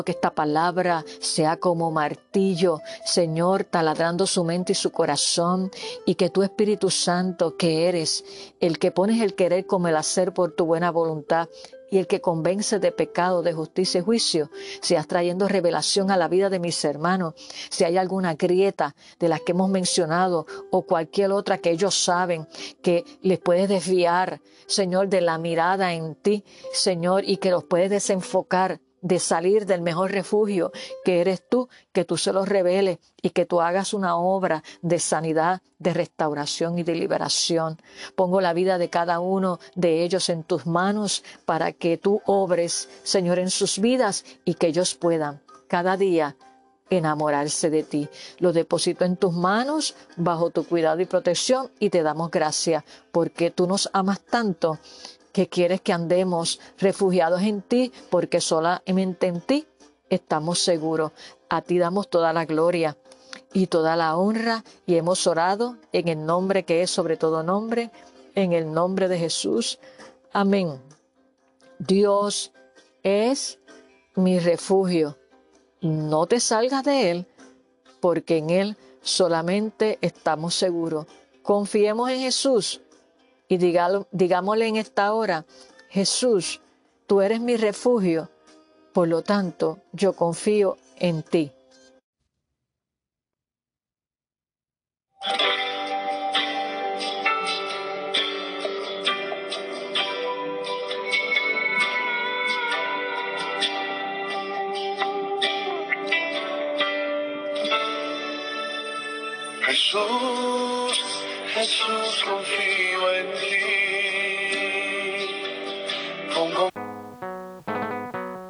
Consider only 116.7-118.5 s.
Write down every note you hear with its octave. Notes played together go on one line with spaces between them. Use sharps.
G#2 B3
F#3
G#2 A3
B3
A3
B3
F#3 B3